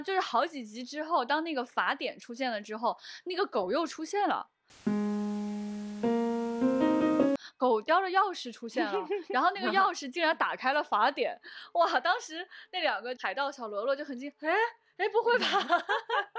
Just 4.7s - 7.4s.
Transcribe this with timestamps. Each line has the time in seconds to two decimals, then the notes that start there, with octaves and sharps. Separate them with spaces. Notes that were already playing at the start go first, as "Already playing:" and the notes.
4.86 G#3
6.03 A#3
6.61 C4
6.81 D#4
7.01 D#4
7.20 C#4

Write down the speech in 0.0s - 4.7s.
就是好几集之后，当那个法典出现了之后，那个狗又出现了，